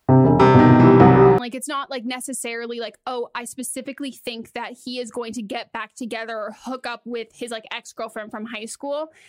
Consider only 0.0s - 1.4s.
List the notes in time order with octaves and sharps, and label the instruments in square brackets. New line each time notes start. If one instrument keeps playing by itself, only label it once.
[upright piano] C3
E1
[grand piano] C3 [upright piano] G3
[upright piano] B2 [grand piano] D#3
[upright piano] B2
[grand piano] E3
[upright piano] G3
[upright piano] C2 [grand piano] F#3
[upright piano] G3